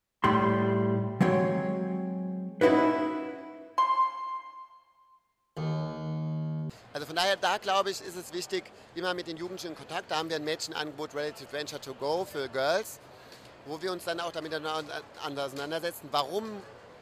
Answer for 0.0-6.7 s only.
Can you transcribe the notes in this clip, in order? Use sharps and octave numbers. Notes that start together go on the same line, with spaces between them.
A2 G3 C6
F#3 G#3 C4 C#5
C#4 D#4 E4 F#4 B4
C6
D#2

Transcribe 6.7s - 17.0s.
Also von daher, da glaube ich, ist es wichtig, immer mit den Jugendlichen in Kontakt. Da haben wir ein Mädchenangebot Relative Venture to Go für Girls, wo wir uns dann auch damit auseinandersetzen, warum